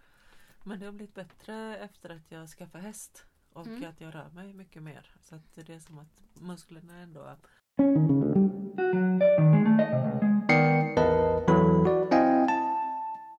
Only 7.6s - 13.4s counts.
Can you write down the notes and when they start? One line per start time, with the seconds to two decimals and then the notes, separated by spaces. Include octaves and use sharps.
7.79 C#4
7.95 D#3
8.09 C#3
8.21 D2
8.35 G3
8.78 F#4
8.93 F#3
9.21 D5
9.38 D#3
9.53 G#3
9.66 A3
9.79 D#5
9.92 C3
10.04 C#2
10.22 G#3
10.49 D#3 B3 D5 G5 C7 C#7
10.97 A1 E2 A#4 B4 D#5 A5
11.48 E2 E3 F#3 A4 B5
11.85 F#4 D5
12.11 C4 E4 D#5 F5 G5 G#5
12.48 A5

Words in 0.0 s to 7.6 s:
Men det har blivit bättre efter att jag skaffade häst. Och Mm. att jag rör mig mycket mer. Så att det är som att musklerna ändå